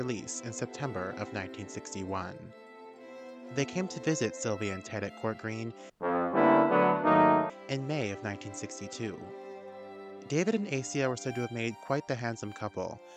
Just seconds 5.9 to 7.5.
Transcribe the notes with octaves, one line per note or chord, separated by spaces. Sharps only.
F2
D3 G3 A#3 B3 C#4 E4
D3 F#3 A3 B3 D4
G#2 D#3 F#3 A3 A#3 D#4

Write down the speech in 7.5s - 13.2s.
in May of 1962. David and Assia were said to have made quite the handsome couple,